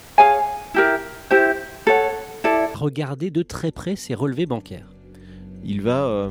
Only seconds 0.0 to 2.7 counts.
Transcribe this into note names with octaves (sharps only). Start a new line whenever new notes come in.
G#4 C#5 F5 G#5
E4 G4 A#4
E4 G4 C5
A4 C#5 F#5
E4 A4 D5